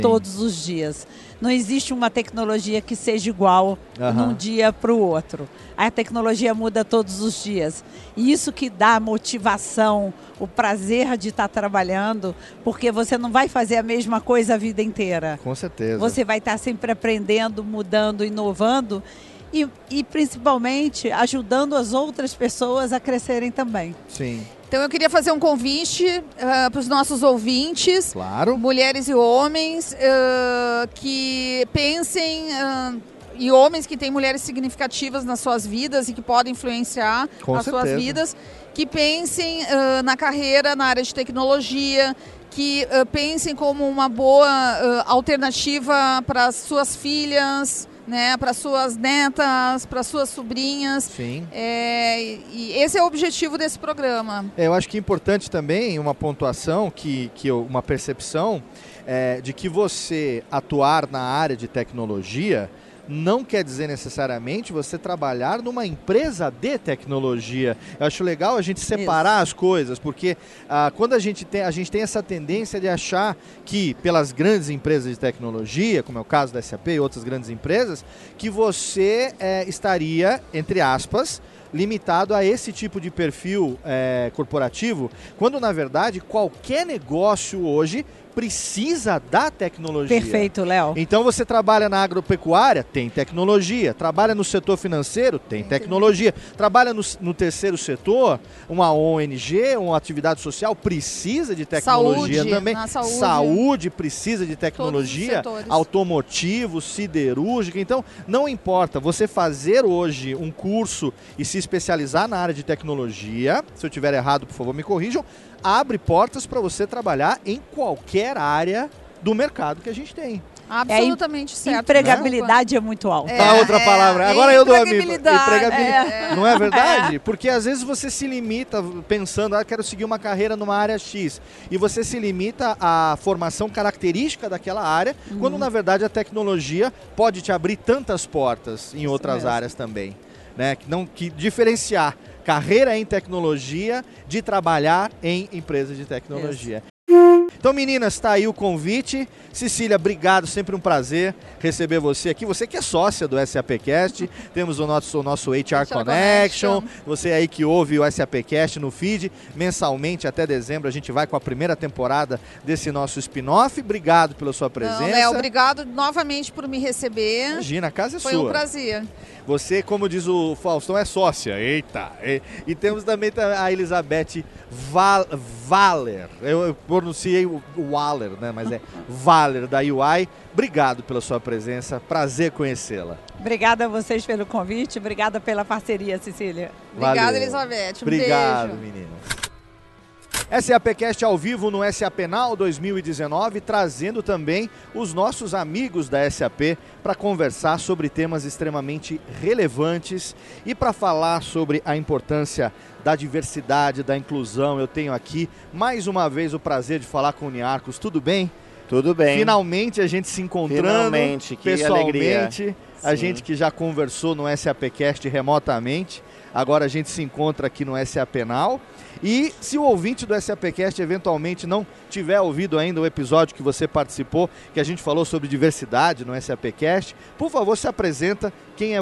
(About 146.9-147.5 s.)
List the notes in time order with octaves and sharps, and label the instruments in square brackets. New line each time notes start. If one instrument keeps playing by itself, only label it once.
[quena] F4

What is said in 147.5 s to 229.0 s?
Então, meninas, está aí o convite. Cecília, obrigado, sempre um prazer receber você aqui. Você que é sócia do SAPcast, temos o nosso, o nosso HR, Connection. Connection. Você aí que ouve o SAPcast no feed, mensalmente até dezembro a gente vai com a primeira temporada desse nosso spin-off. Obrigado pela sua presença. Não, Léo, obrigado novamente por me receber. Imagina, a casa é Foi sua. Foi um prazer. Você, como diz o Faustão, é sócia. Eita! E, e temos também a Elizabeth Val, Valer. Eu, eu pronunciei o Waller, né? Mas é Valer da UI. Obrigado pela sua presença. Prazer conhecê-la. Obrigada a vocês pelo convite. Obrigada pela parceria, Cecília. Obrigada, Elizabeth. Um Obrigado, beijo. menino. SAPcast ao vivo no SAP Now 2019, trazendo também os nossos amigos da SAP para conversar sobre temas extremamente relevantes e para falar sobre a importância da diversidade, da inclusão. Eu tenho aqui mais uma vez o prazer de falar com o Niarcos. Tudo bem? Tudo bem. Finalmente a gente se encontrando Finalmente, que pessoalmente. alegria. A Sim. gente que já conversou no SAPcast remotamente. Agora a gente se encontra aqui no SAP Now. E se o ouvinte do SAPcast eventualmente não tiver ouvido ainda o episódio que você participou, que a gente falou sobre diversidade no SAPcast, por favor, se apresenta, quem é